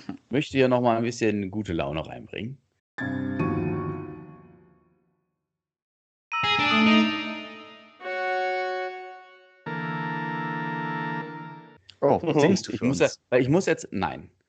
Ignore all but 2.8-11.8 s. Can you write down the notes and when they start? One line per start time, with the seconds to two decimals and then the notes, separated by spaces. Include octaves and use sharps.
2.98 G2 C3 G#6 A6
3.39 G1 D#2 F3 F#4 C#6 D#7
6.32 A#5 E6 D#7
6.44 G#4 C7
6.59 D4 D7
6.71 A3 D#6
6.86 D#4
8.01 F#4 C#5
9.66 D3 E3 A#3 A4 A#4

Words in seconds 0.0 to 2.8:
Möchte hier nochmal ein bisschen gute Laune reinbringen.